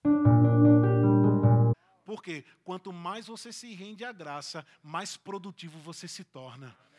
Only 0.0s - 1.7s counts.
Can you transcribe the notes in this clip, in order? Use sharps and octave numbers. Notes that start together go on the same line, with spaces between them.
D4
A#2
D4
D4
G4
G3
G#3
A#2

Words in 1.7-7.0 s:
Porque quanto mais você se rende à graça, mais produtivo você se torna.